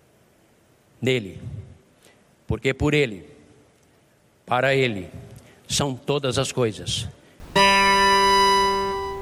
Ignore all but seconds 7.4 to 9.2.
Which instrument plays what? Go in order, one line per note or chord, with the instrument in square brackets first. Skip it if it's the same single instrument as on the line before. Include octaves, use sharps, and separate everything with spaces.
[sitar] G3 [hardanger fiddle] B5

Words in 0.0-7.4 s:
nele. Porque por ele, para ele, são todas as coisas.